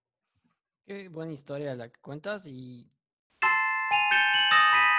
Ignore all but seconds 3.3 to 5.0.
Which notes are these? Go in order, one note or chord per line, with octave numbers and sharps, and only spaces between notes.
A5 C6 E6 A6 C7 E7
G#5 D#7 F7
G6 A6 C#7 E7 G7
F#7
D#6 E6 A6 A#6 E7
B5 B6 D#7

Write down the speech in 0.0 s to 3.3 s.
Qué buena historia la que cuentas y